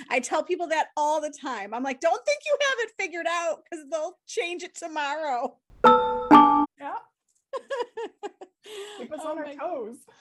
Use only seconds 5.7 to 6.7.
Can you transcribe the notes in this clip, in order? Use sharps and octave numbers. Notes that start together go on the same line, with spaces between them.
B4 A5 E6
D4 G#5 A5 D6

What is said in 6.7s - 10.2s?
Yeah keep us oh on our toes.